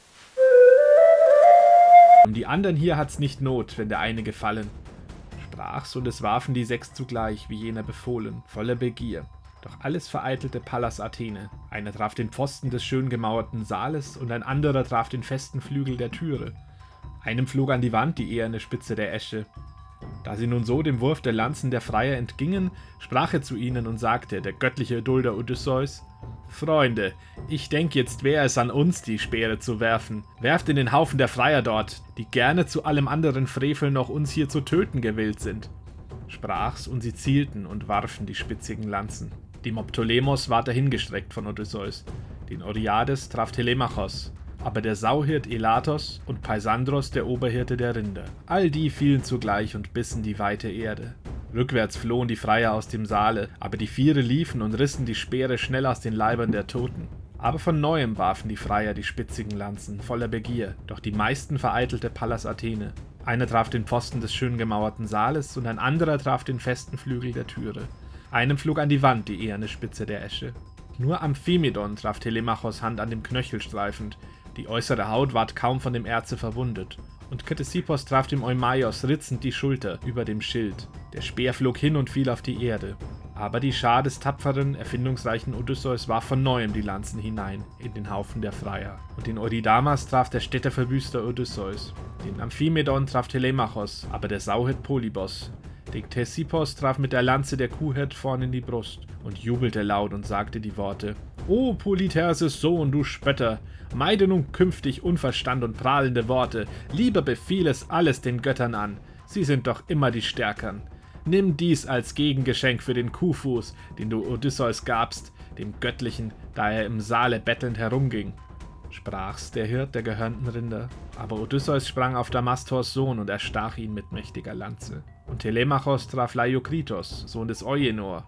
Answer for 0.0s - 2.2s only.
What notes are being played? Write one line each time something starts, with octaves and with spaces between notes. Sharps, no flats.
C5
B4
C5
D5
E5
E5
C5
D5
F5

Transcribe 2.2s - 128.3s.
um die anderen hier hat's nicht Not, wenn der eine gefallen. Sprach's, und es warfen die sechs zugleich, wie jener befohlen, voller Begier. Doch alles vereitelte Pallas Athene. Einer traf den Pfosten des schön gemauerten Saales und ein anderer traf den festen Flügel der Türe. Einem flog an die Wand die eherne Spitze der Esche. Da sie nun so dem Wurf der Lanzen der Freier entgingen, sprach er zu ihnen und sagte, der göttliche Dulder Odysseus, Freunde, ich denk jetzt wäre es an uns, die Speere zu werfen. Werft in den Haufen der Freier dort, die gerne zu allem anderen Frevel noch uns hier zu töten gewillt sind. Sprach's, und sie zielten und warfen die spitzigen Lanzen. Demoptolemos war dahingestreckt von Odysseus. Den Oriades traf Telemachos, aber der Sauhirt Elatos und Paisandros der Oberhirte der Rinder. All die fielen zugleich und bissen die weite Erde. Rückwärts flohen die Freier aus dem Saale, aber die Viere liefen und rissen die Speere schnell aus den Leibern der Toten. Aber von neuem warfen die Freier die spitzigen Lanzen, voller Begier, doch die meisten vereitelte Pallas Athene. Einer traf den Pfosten des schön gemauerten Saales und ein anderer traf den festen Flügel der Türe. Einem flog an die Wand die eherne Spitze der Esche. Nur Amphimedon traf Telemachos Hand an dem Knöchel streifend, die äußere Haut ward kaum von dem Erze verwundet, und Ktesippos traf dem Eumaios ritzend die Schulter über dem Schild. Der Speer flog hin und fiel auf die Erde. Aber die Schar des tapferen, erfindungsreichen Odysseus warf von neuem die Lanzen hinein in den Haufen der Freier. Und den Eurydamas traf der Städteverwüster Odysseus. Den Amphimedon traf Telemachos, aber der Sauhirt Polybos. Den Thesipos traf mit der Lanze der Kuhhirt vorn in die Brust und jubelte laut und sagte die Worte: O Polytherses Sohn, du Spötter, meide nun künftig Unverstand und prahlende Worte, lieber befiehl es alles den Göttern an, sie sind doch immer die Stärkern. Nimm dies als Gegengeschenk für den Kuhfuß, den du Odysseus gabst, dem Göttlichen, da er im Saale bettelnd herumging. Sprach's der Hirt der gehörnten Rinder. Aber Odysseus sprang auf Damastors Sohn und erstach ihn mit mächtiger Lanze. Und Telemachos traf Leiokritos, Sohn des Euenor,